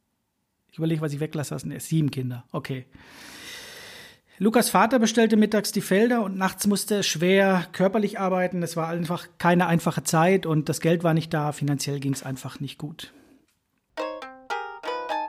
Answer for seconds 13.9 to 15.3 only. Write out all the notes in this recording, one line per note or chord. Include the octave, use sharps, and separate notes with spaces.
D#4 C5 C#5
C4
G4 G#4 A#4
D#3 F3 B4
D#4 G#5 A5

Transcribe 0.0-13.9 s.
Ich überlege, was ich weglasse. Das sind sieben Kinder. Okay. Lukas Vater bestellte mittags die Felder und nachts musste er schwer körperlich arbeiten. Es war einfach keine einfache Zeit und das Geld war nicht da. Finanziell ging es einfach nicht gut.